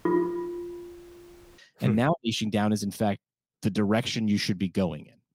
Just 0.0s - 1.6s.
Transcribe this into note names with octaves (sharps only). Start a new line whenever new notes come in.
F4